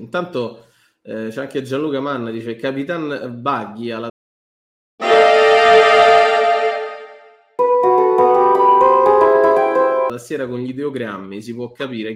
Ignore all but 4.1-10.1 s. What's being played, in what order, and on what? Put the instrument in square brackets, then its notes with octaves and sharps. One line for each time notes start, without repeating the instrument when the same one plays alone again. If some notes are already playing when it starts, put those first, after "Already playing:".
[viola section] A4 D5 D#5 F5 G5
[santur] B4
F#4
A4
B3
G4
B5
C5
G#4
E4
E4
G5
C5